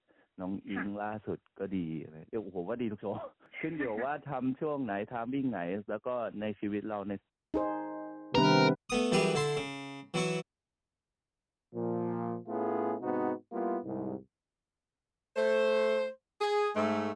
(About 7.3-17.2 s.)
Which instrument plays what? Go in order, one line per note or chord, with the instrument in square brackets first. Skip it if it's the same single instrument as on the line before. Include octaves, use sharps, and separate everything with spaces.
[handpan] D#4 G#4 C5
[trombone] C3 [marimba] D#3 G3 D4 [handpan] B3 C4 B4 [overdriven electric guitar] A#4
[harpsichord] A3 B3 D#6
F#2 E3 G3 G4 G#4 B4
D3 E4 A5 C6
C#3
E3 F#3 E4 C#5
[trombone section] A#2 F3
A2 A3 B3 C#4 F4 G#4
G#2 C3 B3 C4 D#4 F#4
G3 A#3 B3 E4 F4
C2 G#2
[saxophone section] A3 C5
G#4
G#2 A3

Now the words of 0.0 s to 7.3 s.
น้องอิ้งค์ล่าสุดก็ดีเดี๋ยวผมว่าดีทุกโชว์ขึ้นอยู่ว่าทำช่วงไหนทามวิ่งไหน แล้วก็ในชีวิตเราใน